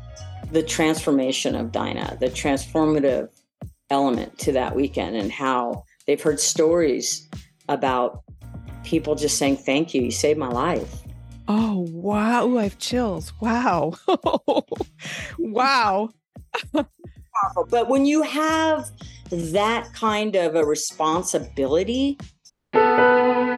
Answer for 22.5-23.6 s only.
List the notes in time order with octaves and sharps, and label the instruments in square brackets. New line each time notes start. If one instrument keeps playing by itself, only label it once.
[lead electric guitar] B3 [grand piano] A4
[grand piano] B4